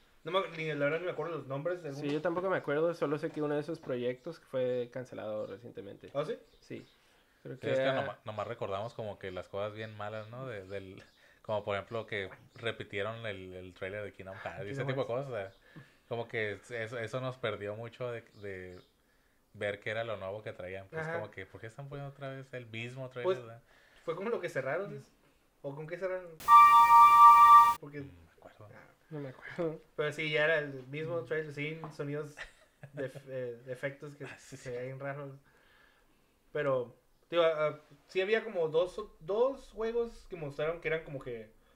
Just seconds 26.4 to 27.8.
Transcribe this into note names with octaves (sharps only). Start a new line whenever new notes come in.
A#5 D6